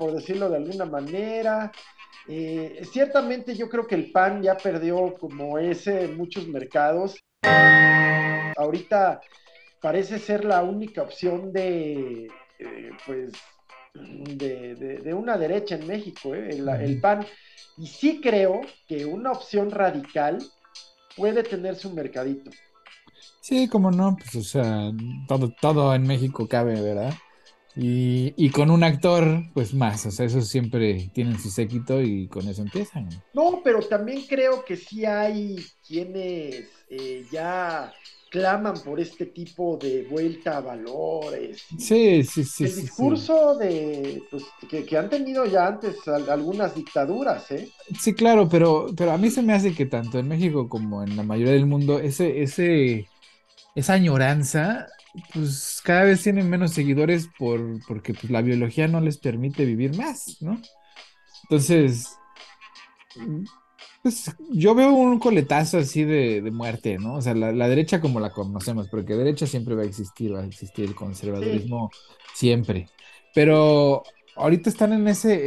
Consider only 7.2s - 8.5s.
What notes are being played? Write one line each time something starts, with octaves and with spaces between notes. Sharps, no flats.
D#3 G#3 C4 A#6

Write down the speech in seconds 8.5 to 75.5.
Ahorita parece ser la única opción de, eh, pues, de, de- de una derecha en México, ¿eh? el, el PAN. Y sí creo que una opción radical puede tener su mercadito. Sí, como no, pues, o sea, todo, todo en México cabe, ¿verdad? Y, con un actor, pues más, o sea, esos siempre tienen su séquito y con eso empiezan. No, pero también creo que sí hay quienes eh, ya claman por este tipo de vuelta a valores. Sí, sí, sí. El discurso de pues, que, han tenido ya antes algunas dictaduras, ¿eh? Sí, claro, pero, pero a mí se me hace que tanto en México como en la mayoría del mundo, ese, ese, esa añoranza pues cada vez tienen menos seguidores por, porque pues, la biología no les permite vivir más, ¿no? Entonces, pues yo veo un coletazo así de, muerte, ¿no? O sea, la, derecha como la conocemos, porque derecha siempre va a existir, va a existir el conservadurismo siempre. Pero ahorita están en ese,